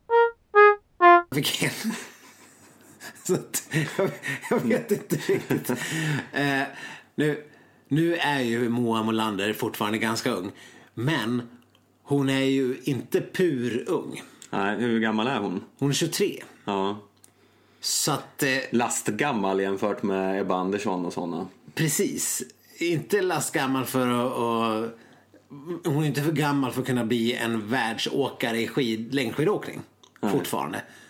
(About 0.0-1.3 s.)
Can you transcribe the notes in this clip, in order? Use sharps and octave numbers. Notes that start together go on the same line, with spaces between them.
A#4
G#4
F4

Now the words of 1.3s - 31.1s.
Wikén. Så att, jag, jag vet inte riktigt. Eh, nu, nu är ju Moa Molander fortfarande ganska ung. Men hon är ju inte pur ung. Nej, hur gammal är hon? Hon är 23. Ja. Så att, eh, Lastgammal jämfört med Ebba Andersson och sådana. precis. Inte lastgammal för att... att hon är inte för gammal för att kunna bli en världsåkare i skid, längdskidåkning. Fortfarande.